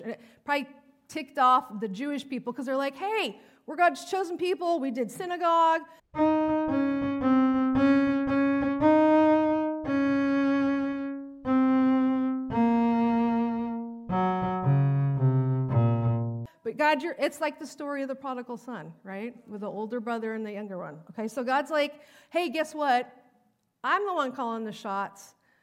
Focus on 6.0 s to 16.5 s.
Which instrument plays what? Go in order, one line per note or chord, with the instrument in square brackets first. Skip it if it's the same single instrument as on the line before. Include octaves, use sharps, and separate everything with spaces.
[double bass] D#4
C#4
C4
C#4
C#4
D#4
C#4
C4
A#3
F#3
C#3
C3
A#2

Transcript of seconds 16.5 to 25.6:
But God, you're, it's like the story of the prodigal son, right? With the older brother and the younger one. Okay, so God's like, hey, guess what? I'm the one calling the shots.